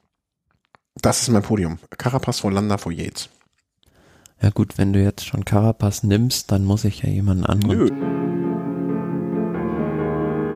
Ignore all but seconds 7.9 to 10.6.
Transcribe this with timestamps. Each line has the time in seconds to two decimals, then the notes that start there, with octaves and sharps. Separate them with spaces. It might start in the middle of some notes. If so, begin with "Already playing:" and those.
Already playing: C#3
8.00 F3 A3
8.22 C#3
8.44 F3 A3
8.66 C#3
8.89 F3 A3
9.11 C#3
9.32 F3 A3
9.54 D#2
9.76 D#3 G#3
9.99 D#2
10.20 D#3 G#3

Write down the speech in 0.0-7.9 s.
Das ist mein Podium. Carapaz vor Landa vor Yates. Ja gut, wenn du jetzt schon Carapaz nimmst, dann muss ich ja jemanden anderen nö,